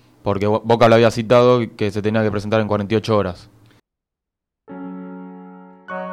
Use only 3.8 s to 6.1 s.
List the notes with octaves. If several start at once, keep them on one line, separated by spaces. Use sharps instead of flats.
F#3 C#4 A4
F#3 D#5 C#6 F#6